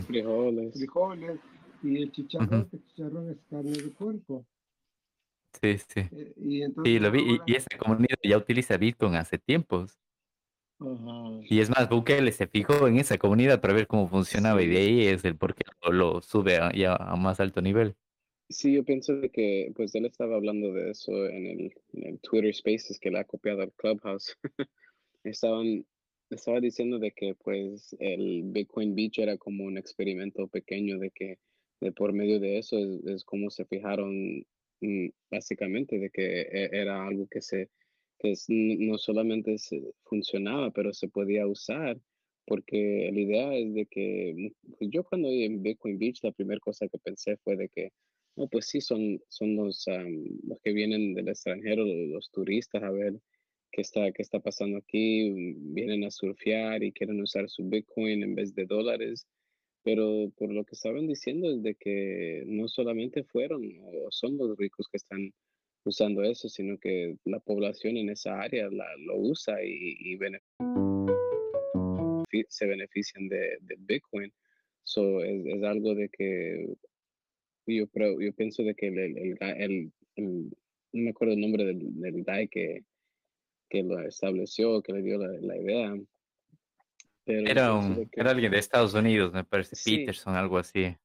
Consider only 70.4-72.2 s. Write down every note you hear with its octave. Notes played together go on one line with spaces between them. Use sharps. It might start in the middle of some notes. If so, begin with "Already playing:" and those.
B3
G2
B4
A4
C#5
F#2
E3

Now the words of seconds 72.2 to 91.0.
se benefician de, Bitcoin. So, es, algo de que yo, yo pienso de que el, el, no me acuerdo el nombre del, del que, que lo estableció, que le dio la, idea. Era, un, era alguien de Estados Unidos, me parece, Peterson, algo así.